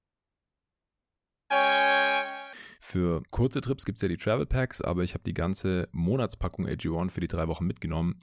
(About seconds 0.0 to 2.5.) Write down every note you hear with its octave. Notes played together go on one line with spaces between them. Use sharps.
G#3 C#4 C#5 G5 G#5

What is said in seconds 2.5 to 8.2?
Für kurze Trips gibt es ja die Travel Packs, aber ich habe die ganze Monatspackung AG AG1 für die drei Wochen mitgenommen.